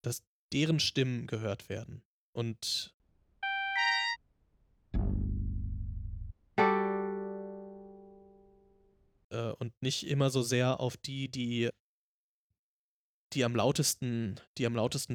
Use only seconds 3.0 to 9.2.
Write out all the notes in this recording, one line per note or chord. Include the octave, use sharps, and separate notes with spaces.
G5
A#5 B6
D1 G1
G3 F#4 A4 D5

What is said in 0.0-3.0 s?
dass deren Stimmen gehört werden und,